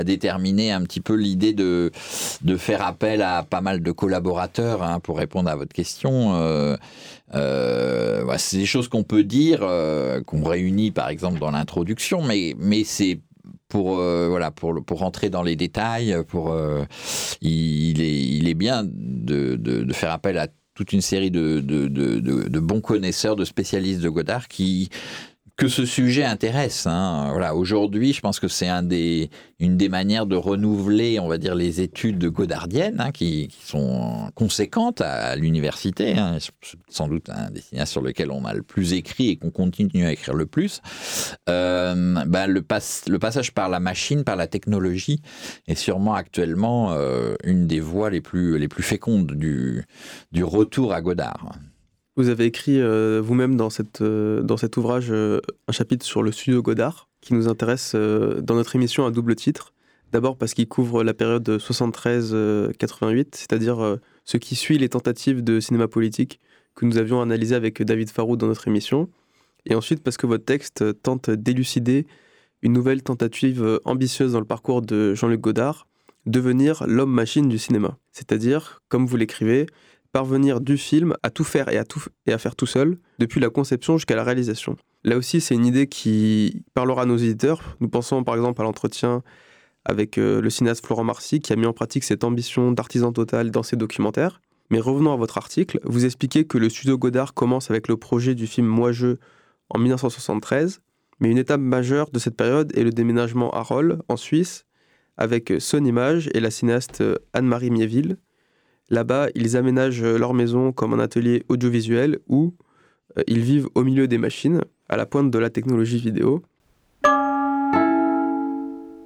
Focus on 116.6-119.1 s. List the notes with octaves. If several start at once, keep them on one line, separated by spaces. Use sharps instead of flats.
C#4 D5 D6
E4 A4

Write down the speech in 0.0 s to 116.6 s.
déterminé un petit peu l'idée de, de faire appel à pas mal de collaborateurs hein, pour répondre à votre question. Euh, euh, c'est des choses qu'on peut dire, euh, qu'on réunit par exemple dans l'introduction, mais, mais c'est pour voilà pour pour rentrer dans les détails il, est il est bien de, de, de, faire appel à toute une série de, de, de bons connaisseurs de spécialistes de Godard qui que ce sujet intéresse. Hein. Voilà, aujourd'hui, je pense que c'est un des, une des manières de renouveler, on va dire, les études de godardiennes, hein, qui, sont conséquentes à, l'université. Hein. Sans doute un des cinéastes sur lequel on a le plus écrit et qu'on continue à écrire le plus. Euh, ben, le, le, passage par la machine, par la technologie, est sûrement actuellement euh, une des voies les plus, les plus fécondes du, du retour à Godard. Vous avez écrit euh, vous-même dans, euh, dans cet ouvrage euh, un chapitre sur le studio Godard qui nous intéresse dans notre émission à double titre. D'abord parce qu'il couvre la période 73-88, c'est-à-dire ce qui suit les tentatives de cinéma politique que nous avions analysées avec David Farou dans notre émission. Et ensuite parce que votre texte tente d'élucider une nouvelle tentative ambitieuse dans le parcours de Jean-Luc Godard, devenir l'homme-machine du cinéma. C'est-à-dire, comme vous l'écrivez, parvenir du film à tout faire et à, tout, faire tout seul, depuis la conception jusqu'à la réalisation. Là aussi, c'est une idée qui parlera à nos éditeurs. Nous pensons par exemple à l'entretien avec euh, le cinéaste Florent Marcy qui a mis en pratique cette ambition d'artisan total dans ses documentaires. Mais revenons à votre article, vous expliquez que le studio Godard commence avec le projet du film Moi-je en 1973, mais une étape majeure de cette période est le déménagement à Rolles, en Suisse, avec Son Image et la cinéaste euh, Anne-Marie Mieville, Là-bas, ils aménagent leur maison comme un atelier audiovisuel où euh, ils vivent au milieu des machines, à la pointe de la technologie vidéo.